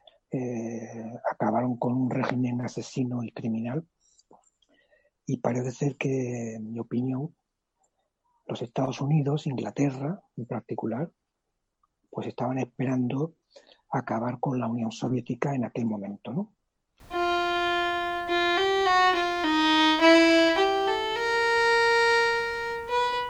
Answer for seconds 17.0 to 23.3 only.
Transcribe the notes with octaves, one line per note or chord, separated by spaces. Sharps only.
F4
F4
G4
F#4
F4
D#4
E4
G4
A4
A#4
B4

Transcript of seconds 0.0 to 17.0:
eh, acabaron con un régimen asesino y criminal. Y parece ser que, en mi opinión, los Estados Unidos, Inglaterra en particular, pues estaban esperando acabar con la Unión Soviética en aquel momento, ¿no?